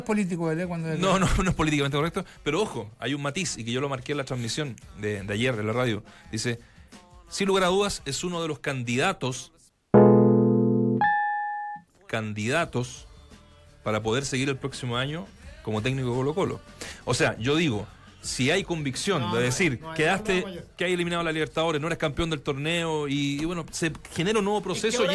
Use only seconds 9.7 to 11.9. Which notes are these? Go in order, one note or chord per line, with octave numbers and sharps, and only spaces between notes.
B2 G#3 B3 F4 A4
G#5 A6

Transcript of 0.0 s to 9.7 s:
político él, ¿eh? Cuando no, no, no es políticamente correcto, pero ojo, hay un matiz y que yo lo marqué en la transmisión de, de ayer en la radio. Dice, sin lugar a dudas, es uno de los candidatos,